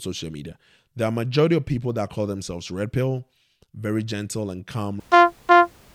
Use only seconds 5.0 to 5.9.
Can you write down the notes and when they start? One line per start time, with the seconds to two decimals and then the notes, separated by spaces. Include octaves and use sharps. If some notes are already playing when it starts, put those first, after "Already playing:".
5.13 F4
5.49 F4